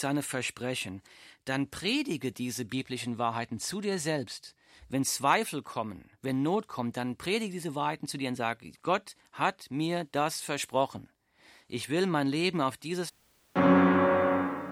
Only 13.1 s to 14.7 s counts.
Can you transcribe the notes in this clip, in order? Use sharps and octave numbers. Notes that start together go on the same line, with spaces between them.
G1 F#2 D3 F#3 C4 C#4